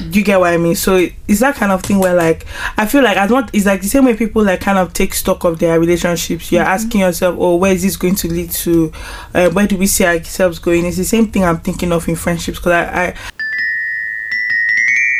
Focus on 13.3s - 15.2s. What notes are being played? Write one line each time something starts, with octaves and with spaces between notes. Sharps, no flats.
A6
B6
A#6
B6
A#6
B6
C7
C#7
D7